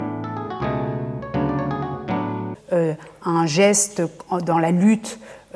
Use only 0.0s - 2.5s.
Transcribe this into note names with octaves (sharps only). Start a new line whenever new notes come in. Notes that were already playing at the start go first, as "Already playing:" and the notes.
Already playing: A2 E3 B3 D4
A4
G#4
F#4
C#2 B2 A3 G#4
C#5
D2 C#3 F#3 B3 D4 B4
D5
C#5
G#4
F#4
A2 F#3 B3 D4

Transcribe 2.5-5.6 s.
un geste dans la lutte